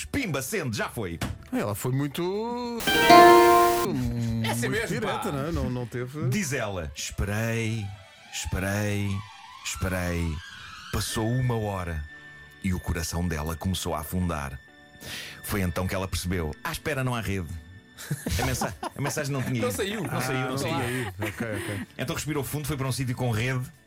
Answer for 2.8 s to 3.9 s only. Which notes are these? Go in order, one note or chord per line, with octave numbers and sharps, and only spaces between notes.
G5
A#4
E5
F4
A#4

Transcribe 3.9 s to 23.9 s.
É assim muito mesmo, direta, não, é? não Não teve. Diz ela: Esperei, esperei, esperei. Passou uma hora e o coração dela começou a afundar. Foi então que ela percebeu: À espera não há rede. A, mensa- a mensagem não tinha Não ido. saiu, não Ah, saiu, não não saiu. saiu. Ok, ok. Então respirou fundo, foi para um sítio com rede